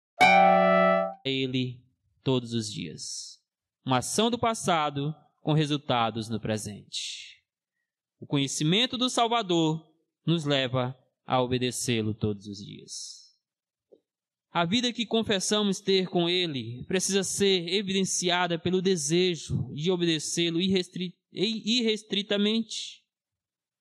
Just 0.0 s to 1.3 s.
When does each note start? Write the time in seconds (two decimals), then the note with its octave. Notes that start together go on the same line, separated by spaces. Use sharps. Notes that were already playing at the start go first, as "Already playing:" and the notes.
0.21 F#3 D5 E5 F#5 G5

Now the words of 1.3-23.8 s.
Ele todos os dias. Uma ação do passado com resultados no presente. O conhecimento do Salvador nos leva a obedecê-lo todos os dias. A vida que confessamos ter com Ele precisa ser evidenciada pelo desejo de obedecê-lo irrestritamente.